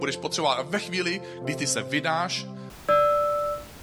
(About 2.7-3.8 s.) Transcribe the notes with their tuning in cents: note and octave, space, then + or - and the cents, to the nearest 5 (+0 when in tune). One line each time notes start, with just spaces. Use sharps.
D5 +0 E6 +0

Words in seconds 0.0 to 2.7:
budeš potřebovat. A ve chvíli, kdy ty se vydáš,